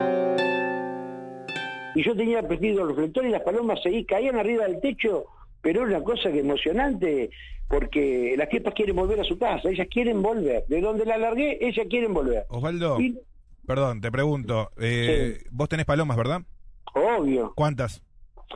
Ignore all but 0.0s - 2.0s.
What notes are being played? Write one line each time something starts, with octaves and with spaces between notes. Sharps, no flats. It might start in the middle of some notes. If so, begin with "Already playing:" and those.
Already playing: C3 F#3 C4 G5
A5
A5
G5